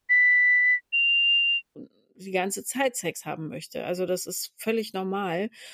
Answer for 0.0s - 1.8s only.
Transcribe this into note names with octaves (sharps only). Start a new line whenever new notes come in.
B6
F7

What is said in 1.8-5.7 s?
die ganze Zeit Sex haben möchte. Also das ist völlig normal